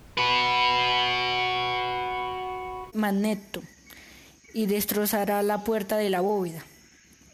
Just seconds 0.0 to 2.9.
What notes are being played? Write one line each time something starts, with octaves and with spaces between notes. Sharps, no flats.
F#4 B4